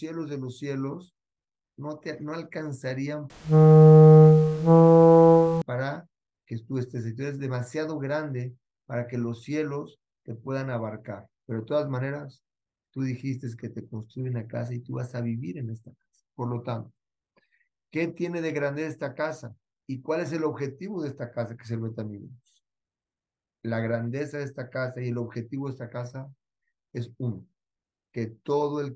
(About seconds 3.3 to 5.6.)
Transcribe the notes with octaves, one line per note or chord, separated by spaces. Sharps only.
D#3
E3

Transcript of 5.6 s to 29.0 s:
para que tú estés. Tú demasiado grande para que los cielos te puedan abarcar. Pero de todas maneras, tú dijiste que te construye una casa y tú vas a vivir en esta casa. Por lo tanto, ¿qué tiene de grandeza esta casa? ¿Y cuál es el objetivo de esta casa que se lo amigos? La grandeza de esta casa y el objetivo de esta casa es uno, que todo el